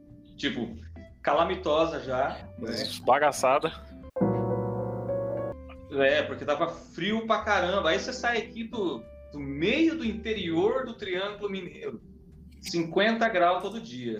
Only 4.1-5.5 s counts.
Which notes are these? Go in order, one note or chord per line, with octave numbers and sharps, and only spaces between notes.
C5
C2 A#2 F#3 B4
B4
C5
C#5
D5
C#5